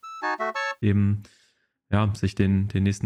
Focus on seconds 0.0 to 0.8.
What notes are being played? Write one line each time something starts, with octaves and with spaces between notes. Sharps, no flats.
E6
D#4 F#4 G#5 A5
A3 F#4 E5
C#5 A5 C#6 E6